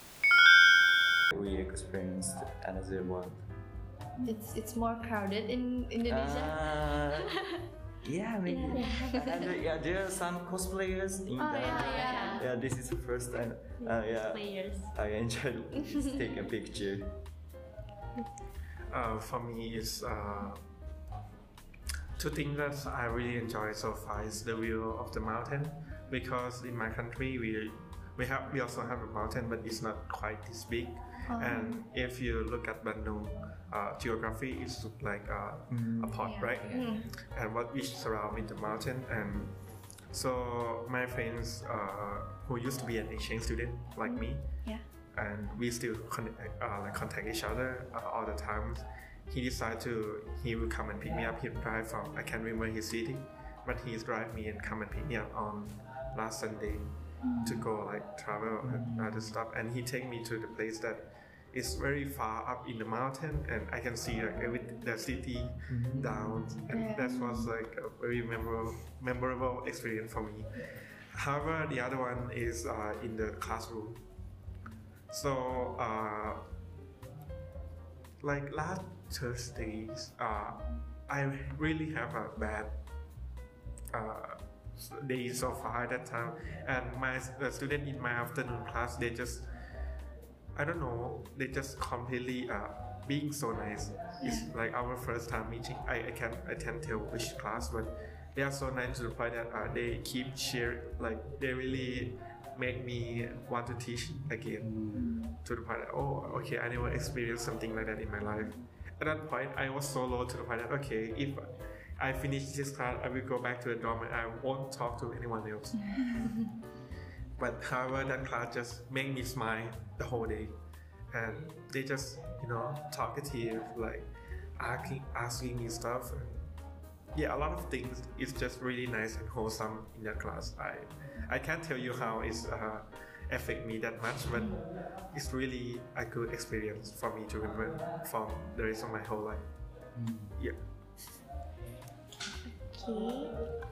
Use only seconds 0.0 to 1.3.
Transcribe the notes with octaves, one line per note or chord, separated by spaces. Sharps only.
C#7
F6
F#6
G6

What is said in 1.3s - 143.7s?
we experienced another world. It's it's more crowded in Indonesia. Uh, yeah, maybe. and uh, yeah, there are some cosplayers in Oh, yeah, yeah. Yeah, this is the first time. Uh, yeah, Players. I enjoyed taking a picture. Uh, for me, is uh, two things that I really enjoy so far is the view of the mountain. Because in my country we we have we also have a mountain but it's not quite this big. And if you look at Bandung uh, geography it's like uh, a pot right? And what what is surround with the mountain. And so my friends uh, who used to be an exchange student like me Yeah. And we still con- uh, like contact each other uh, all the time. He decided to he will come and pick me up. He drive from I can't remember his city, but he drive me and come and pick me up on last Sunday to go like travel and other stuff. And he take me to the place that is very far up in the mountain, and I can see like every the city down, and that was like a very memorable memorable experience for me. However, the other one is uh, in the classroom. So, uh, like last Thursdays, uh, I really have a bad uh, day so far at that time, and my the student in my afternoon class they just I don't know they just completely uh, being so nice. It's like our first time meeting. I, I can't I can't tell which class, but they are so nice to the point that uh, they keep share like they really make me want to teach again to the point that oh okay I never experienced something like that in my life. At that point I was so low to the point that okay if I finish this class I will go back to the dorm and I won't talk to anyone else. but however that class just made me smile the whole day and they just you know talkative like asking asking me stuff yeah a lot of things it's just really nice and wholesome in that class i i can't tell you how it's uh, affect me that much but it's really a good experience for me to remember from the rest of my whole life yeah Okay.